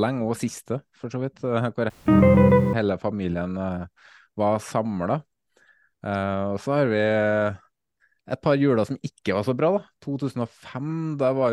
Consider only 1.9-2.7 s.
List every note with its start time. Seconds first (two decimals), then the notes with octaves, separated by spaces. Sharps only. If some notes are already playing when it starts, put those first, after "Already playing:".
2.08 F2 C3 D#3 G3 D#4
2.22 C5
2.37 B4
2.52 B4